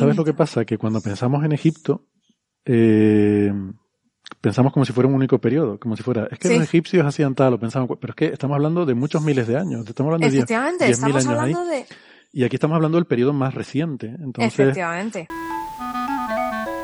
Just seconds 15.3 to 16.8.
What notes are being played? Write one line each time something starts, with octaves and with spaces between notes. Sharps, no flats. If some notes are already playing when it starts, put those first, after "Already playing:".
Already playing: E4
A5
B3
B3
C#4 A5
B3
A3
E5
B3 F#5
A3
E4 C#5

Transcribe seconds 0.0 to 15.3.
¿Sabes lo que pasa? Que cuando pensamos en Egipto, eh, pensamos como si fuera un único periodo, como si fuera, es que Sí. los egipcios hacían tal, o pensamos, pero es que estamos hablando de muchos miles de años, estamos hablando de diez- Efectivamente, 10.000 estamos años ahí, de... y aquí estamos hablando del periodo más reciente. Entonces, Efectivamente.